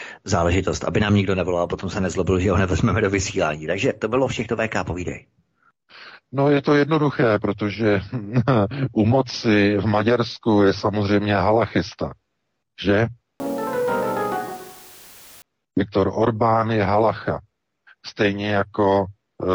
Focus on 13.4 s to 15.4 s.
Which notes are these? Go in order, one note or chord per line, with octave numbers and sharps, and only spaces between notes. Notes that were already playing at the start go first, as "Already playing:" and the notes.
Already playing: C#3 E3 G3 A#3 C#4
A4
C5
B4
B2 G3 C4 D#4 A#4
A4
G#4
F#4